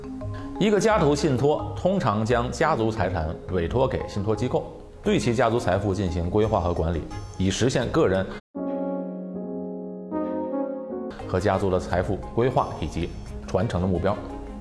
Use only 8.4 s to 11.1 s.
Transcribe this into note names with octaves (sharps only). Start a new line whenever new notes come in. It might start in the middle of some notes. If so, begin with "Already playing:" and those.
F#3 C4 C#4 E4 G#4 D#5
F#3 C4 E4 G#4 D#5
A3 C4 D#4 F#4 C5
C#4
A3 C4 F#4 C5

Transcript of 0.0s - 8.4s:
一个家族信托通常将家族财产委托给信托机构，对其家族财富进行规划和管理，以实现个人